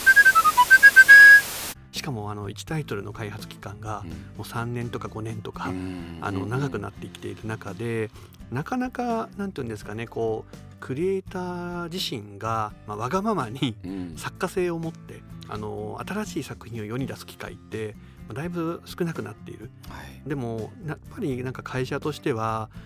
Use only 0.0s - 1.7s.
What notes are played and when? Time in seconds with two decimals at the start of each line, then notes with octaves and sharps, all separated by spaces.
0.07 G6
0.16 G#6
0.25 G6
0.35 E6
0.44 D#6
0.57 B5
0.71 G6
0.83 G#6
0.96 G6
1.09 G#6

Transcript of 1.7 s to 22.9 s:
しかもあの1タイトルの開発期間が もう3年とか5年とか、あの長くなってきている中でなかなかなんていうんですかねこうクリエイター自身が、まあ、わがままにうん。作家性を持ってあの新しい作品を世に出す機会ってまあだいぶ少なくなっているはいでもやっぱりなんか会社としては